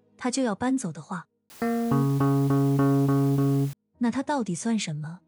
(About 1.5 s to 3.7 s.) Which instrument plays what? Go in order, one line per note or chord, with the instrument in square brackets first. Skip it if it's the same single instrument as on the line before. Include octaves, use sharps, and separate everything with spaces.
[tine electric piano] A#3
C#3
C#3
C#3
C#3
C#3
C#3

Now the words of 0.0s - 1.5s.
他就要搬走的话，